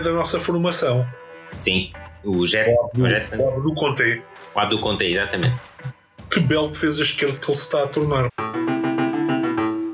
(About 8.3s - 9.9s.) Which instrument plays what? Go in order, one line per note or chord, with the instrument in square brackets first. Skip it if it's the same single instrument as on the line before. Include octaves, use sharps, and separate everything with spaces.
[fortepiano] A2
[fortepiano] B2 [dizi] E4
[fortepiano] C3
C3
C3
D3
C3
B2
A2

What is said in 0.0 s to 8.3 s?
da nossa formação. Sim, o Jet, o Jet, O Abdu Conte. o Abdu Conte, exatamente. Que belo que fez a esquerda que ele se está a tornar,